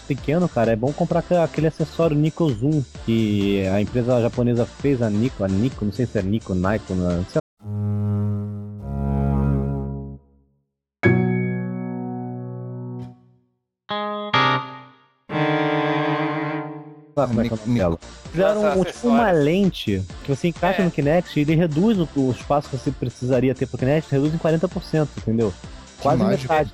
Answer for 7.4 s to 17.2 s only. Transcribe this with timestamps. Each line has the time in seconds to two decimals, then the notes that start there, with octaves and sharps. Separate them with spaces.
7.64 G#2
8.83 C#2 C#3
11.03 B2 F#3 G#6 C#7
13.91 G#3
14.34 C3 D4 G#4 A#4
15.31 D3 D#3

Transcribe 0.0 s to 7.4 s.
pequeno, cara, é bom comprar aquele- acessório Nico Zoom que a empresa japonesa fez, a Nico, a Nico, não sei se é Nico, Nikon, não sei